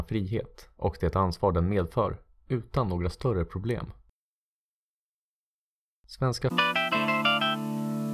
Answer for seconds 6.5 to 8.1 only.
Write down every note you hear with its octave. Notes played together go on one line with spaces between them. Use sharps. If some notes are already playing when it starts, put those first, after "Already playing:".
Already playing: F3 B3 D4
B4 D5
E5 G5
D3 A3 E4 C5 E5
C5 E5
D5 F5
E5 G5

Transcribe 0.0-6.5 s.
frihet och det ansvar den medför utan några större problem. Svenska